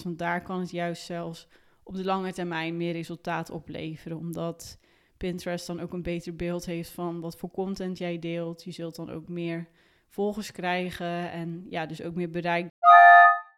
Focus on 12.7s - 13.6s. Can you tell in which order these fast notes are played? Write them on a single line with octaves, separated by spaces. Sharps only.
F5 D#6 G5 A5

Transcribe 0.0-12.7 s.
Want daar kan het juist zelfs op de lange termijn meer resultaat opleveren. Omdat Pinterest dan ook een beter beeld heeft van wat voor content jij deelt. Je zult dan ook meer volgers krijgen en ja, dus ook meer bereik.